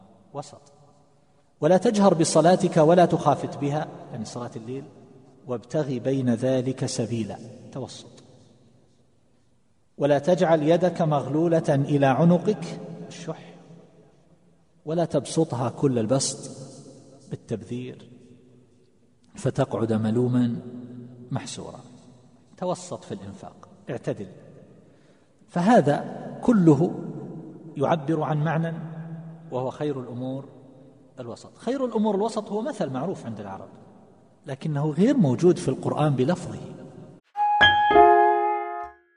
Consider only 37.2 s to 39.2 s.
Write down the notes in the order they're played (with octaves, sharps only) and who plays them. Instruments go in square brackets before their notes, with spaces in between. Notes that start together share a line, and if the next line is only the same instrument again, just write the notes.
[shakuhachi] G#5
[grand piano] G#6 G7
F4 G#4